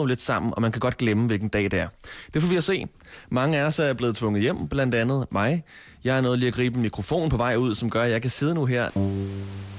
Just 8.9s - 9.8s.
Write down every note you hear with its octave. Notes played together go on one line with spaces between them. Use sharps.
G2